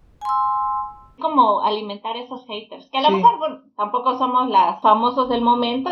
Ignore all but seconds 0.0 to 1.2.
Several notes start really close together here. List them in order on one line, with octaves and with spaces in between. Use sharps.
G#5 C6 E6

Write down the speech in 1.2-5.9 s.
como alimentar esos haters, que a lo mejor, bueno, tampoco somos las famosos del momento